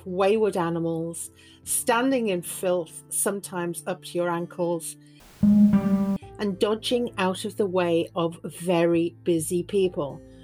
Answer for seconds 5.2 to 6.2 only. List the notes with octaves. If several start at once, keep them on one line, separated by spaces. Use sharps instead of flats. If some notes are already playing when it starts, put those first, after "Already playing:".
G#3
G3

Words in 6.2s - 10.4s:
and dodging out of the way of very busy people,